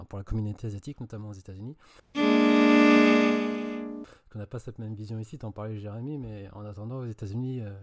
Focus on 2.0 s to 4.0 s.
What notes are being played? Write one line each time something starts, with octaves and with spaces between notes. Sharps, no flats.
G#3 A#3 D4